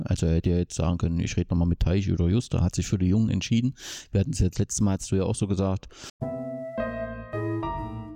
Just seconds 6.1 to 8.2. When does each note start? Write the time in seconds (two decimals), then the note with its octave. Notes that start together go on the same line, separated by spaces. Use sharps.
6.21 C3 B3 C4 E5
6.78 A1 A#3 C5 D#5
7.33 A2 E4 G#4 D#5
7.63 F#1 D2 E5 A#5 D6
7.78 A#1 A2 D#4